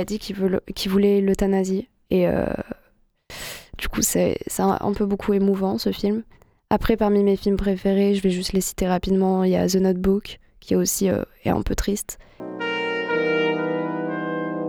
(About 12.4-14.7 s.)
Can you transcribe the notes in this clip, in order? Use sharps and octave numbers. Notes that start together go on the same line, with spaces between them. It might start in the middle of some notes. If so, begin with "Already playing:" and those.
Already playing: B2 F#3 A3 C4 D#4
A#4
E3 G3 B3 D#4 A#4
B4
C5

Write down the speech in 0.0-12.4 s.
dit qu'il veut le- qu'il voulait l'euthanasie. Et euh, du coup, c'est c'est un, peu beaucoup émouvant ce film. Après, parmi mes films préférés, je vais juste les citer rapidement. Il y a The Notebook, qui est aussi euh, est un peu triste.